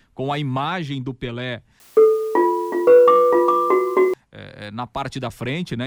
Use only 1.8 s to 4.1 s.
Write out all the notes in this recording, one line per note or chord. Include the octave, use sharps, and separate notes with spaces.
A4
F4
F4
B4
D6
F4
D6
F#4
F#4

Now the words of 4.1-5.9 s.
é, na parte da frente, né?